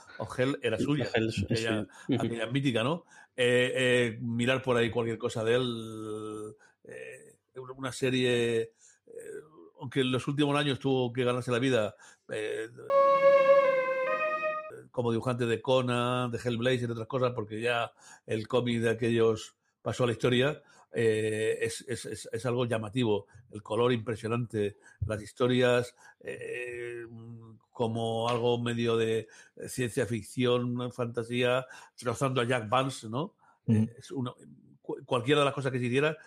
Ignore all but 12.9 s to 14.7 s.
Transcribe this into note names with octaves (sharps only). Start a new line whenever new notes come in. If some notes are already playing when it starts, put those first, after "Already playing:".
Already playing: C#5
C5
D#5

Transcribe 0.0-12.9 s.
of Hell era suya, Hell, aquella, sí. aquella mítica, ¿no? Eh, eh, mirar por ahí cualquier cosa de él, eh, una serie, aunque en los últimos años tuvo que ganarse la vida eh,